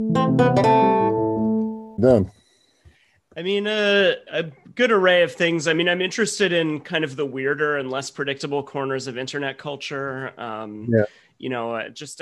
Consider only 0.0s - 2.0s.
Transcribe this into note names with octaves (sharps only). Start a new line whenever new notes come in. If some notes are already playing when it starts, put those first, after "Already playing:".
Already playing: A3
E3
C4
C3
B3
C4
G3
A3 C4
G3
A2
A2
A3